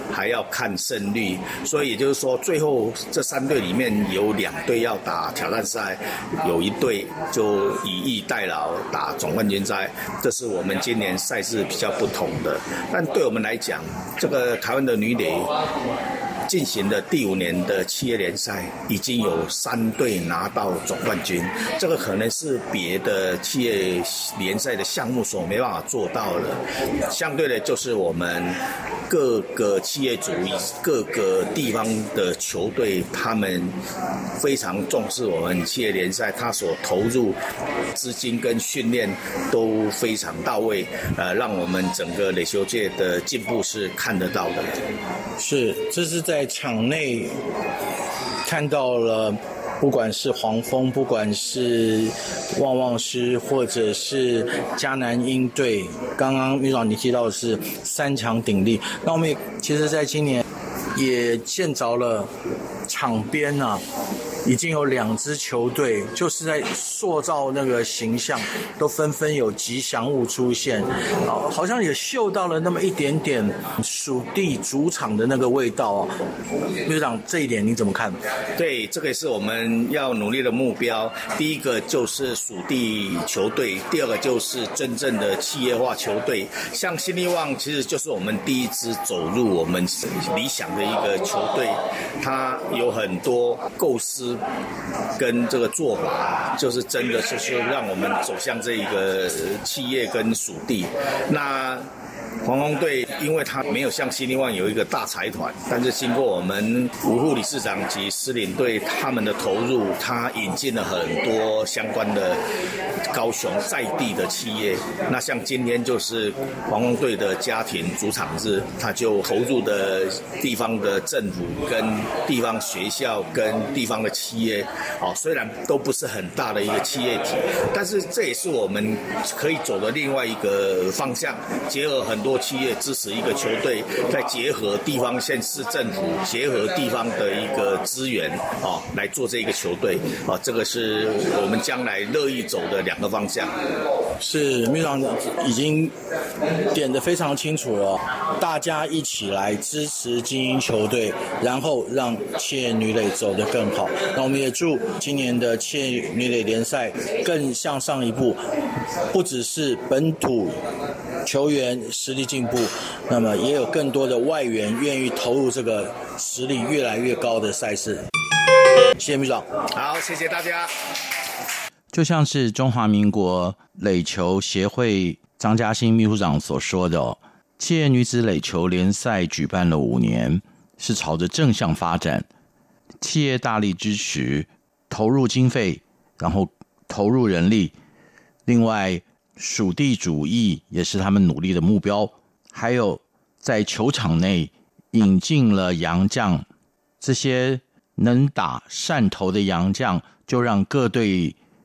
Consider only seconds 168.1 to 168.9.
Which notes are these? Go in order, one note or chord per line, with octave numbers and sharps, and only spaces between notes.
D6
G#5
C5
G4
B3